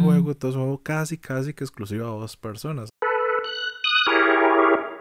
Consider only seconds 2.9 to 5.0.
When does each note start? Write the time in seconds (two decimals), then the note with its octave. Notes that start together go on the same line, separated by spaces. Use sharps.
3.02 A4 B4
3.44 F#6
3.84 D#6 F#6
4.07 E4 G4 G#4 A#4 C#5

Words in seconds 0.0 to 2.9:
juego, todo es un juego casi, casi que exclusivo a dos personas.